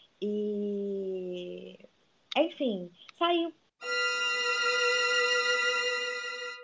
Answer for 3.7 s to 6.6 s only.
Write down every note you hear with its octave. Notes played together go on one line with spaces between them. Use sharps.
B4 D#6 F6 B6